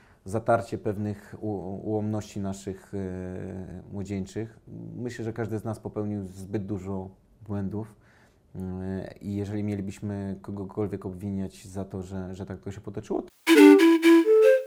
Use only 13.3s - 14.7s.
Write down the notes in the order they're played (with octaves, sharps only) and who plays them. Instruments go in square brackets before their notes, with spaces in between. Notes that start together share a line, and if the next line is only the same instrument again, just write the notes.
[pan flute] E4
[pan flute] D4 [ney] G4 A4
[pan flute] E4
E4
[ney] A4
[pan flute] C5